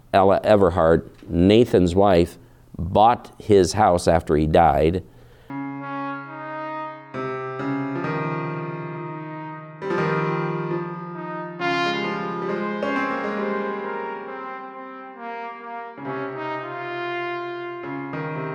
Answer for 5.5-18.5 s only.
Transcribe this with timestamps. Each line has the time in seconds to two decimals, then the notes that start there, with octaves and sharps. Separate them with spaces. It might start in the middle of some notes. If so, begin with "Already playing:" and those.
Already playing: C#3
5.81 C#4
6.26 D#4
7.14 C3
7.59 C#3
7.95 F3
8.04 D#3
8.93 D#4
9.81 G3 C4
9.90 F3
9.98 D#3
10.06 F3
10.71 F3
11.15 D#4
11.59 C#3 F4
11.86 G#3
11.95 G3
12.04 F3
12.42 G3
12.48 G#3 C5
12.83 C#4
12.96 C4
13.11 A#3
13.24 G#3
13.38 G3 C5
13.83 A#4
14.27 C4
14.71 C4
15.16 A#3
15.61 A#3
15.97 C#3
16.05 C3 C#4
16.35 D#4
16.64 F4
17.83 C#3
18.13 D#3
18.35 C3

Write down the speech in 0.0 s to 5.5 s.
Ella Everhard, Nathan's wife, bought his house after he died,